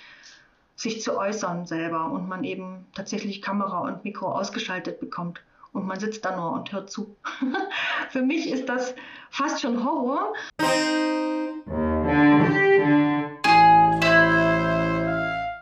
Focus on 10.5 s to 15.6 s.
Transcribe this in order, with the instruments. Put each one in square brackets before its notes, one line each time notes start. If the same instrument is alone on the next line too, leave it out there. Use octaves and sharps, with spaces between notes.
[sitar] C4 D#4
[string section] D#2
D3
G4
D3
[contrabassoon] A1 [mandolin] G#4
[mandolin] E4 [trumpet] C5
[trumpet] F5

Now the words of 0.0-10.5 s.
sich zu äußern selber und man eben tatsächlich Kamera und Mikro ausgeschaltet bekommt und man sitzt da nur und hört zu. Für mich ist das fast schon Horror,